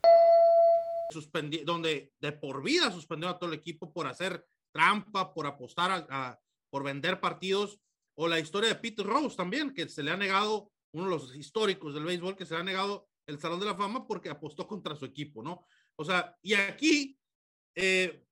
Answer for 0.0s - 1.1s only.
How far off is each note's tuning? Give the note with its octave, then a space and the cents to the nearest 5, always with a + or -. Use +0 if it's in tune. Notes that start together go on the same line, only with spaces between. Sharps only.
E5 +35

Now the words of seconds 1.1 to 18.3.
suspendí, donde de por vida suspendió a todo el equipo por hacer trampa, por apostar, a, a, por vender partidos, o la historia de Pete Rose también, que se le ha negado, uno de los históricos del béisbol, que se le ha negado el Salón de la Fama porque apostó contra su equipo, ¿no? O sea, y aquí eh,